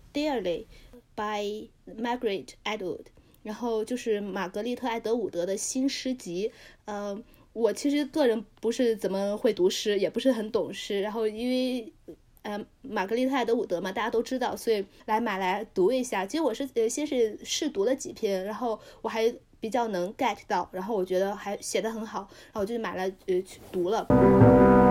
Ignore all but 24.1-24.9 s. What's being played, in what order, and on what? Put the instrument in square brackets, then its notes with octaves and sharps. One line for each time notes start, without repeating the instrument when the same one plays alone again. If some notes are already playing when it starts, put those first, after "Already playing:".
Already playing: [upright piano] C2 [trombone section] B3
[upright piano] G3
[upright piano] C2 [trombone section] B3
[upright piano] G3